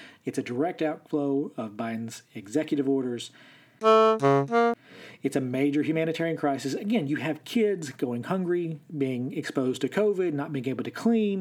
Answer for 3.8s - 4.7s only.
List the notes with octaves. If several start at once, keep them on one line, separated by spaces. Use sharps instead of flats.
A3
C#3
A#3